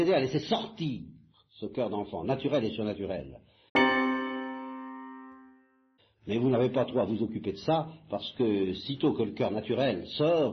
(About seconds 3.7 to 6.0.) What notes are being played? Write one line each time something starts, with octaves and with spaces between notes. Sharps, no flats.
C4 G4 A#5 A6 C#7 F#7